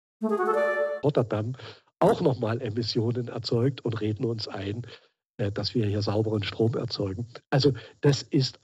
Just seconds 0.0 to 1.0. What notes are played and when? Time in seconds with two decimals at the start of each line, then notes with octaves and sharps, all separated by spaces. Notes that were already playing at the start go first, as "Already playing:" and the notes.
0.22 A3
0.30 G#4
0.38 F#4
0.46 A4
0.55 D5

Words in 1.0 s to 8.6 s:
Rotterdam auch nochmal Emissionen erzeugt und reden uns ein, dass wir hier sauberen Strom erzeugen. Also das ist